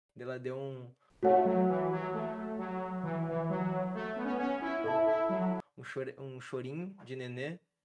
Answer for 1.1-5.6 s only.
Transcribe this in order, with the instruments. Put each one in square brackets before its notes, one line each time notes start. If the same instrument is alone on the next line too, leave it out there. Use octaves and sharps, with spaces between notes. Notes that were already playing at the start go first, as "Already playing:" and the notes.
[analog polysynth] A3 [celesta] F#4 C#5 F#5
[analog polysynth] F#3
E3
F#3
A3
F#3
E3
E3
F#3
A3
B3
C#4
B3
C#4
E4
[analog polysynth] E4 [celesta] A4 E5 A5
[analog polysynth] E4
F#3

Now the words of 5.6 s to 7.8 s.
um, chor, um chorinho de nenê,